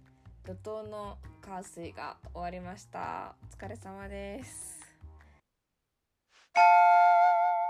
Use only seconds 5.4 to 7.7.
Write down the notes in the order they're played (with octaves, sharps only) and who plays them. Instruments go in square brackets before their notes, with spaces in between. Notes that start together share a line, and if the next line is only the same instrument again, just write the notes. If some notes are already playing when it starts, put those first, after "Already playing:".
[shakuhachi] F5 [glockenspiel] A5 C#7